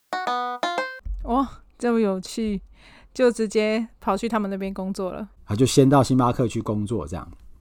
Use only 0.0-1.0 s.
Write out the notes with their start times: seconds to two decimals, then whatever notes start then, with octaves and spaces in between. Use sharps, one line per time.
0.13 F#4
0.27 B3
0.63 F4
0.78 C5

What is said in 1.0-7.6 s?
哇，这么有趣，就直接跑去他们那边工作了。他就先到星巴克去工作，这样，